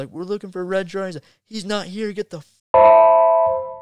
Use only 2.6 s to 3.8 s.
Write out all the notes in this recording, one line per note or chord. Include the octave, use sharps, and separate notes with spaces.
C5 E5 A5 B5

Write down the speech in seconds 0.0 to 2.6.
like, "We're looking for Red Jar." He's like, "He's not here. Get the